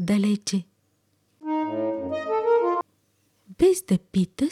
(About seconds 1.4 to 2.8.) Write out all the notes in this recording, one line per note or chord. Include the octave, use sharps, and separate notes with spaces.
D#4
A2
F#2
D#5
A4
A#4
F4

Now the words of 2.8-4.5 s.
Без да пита,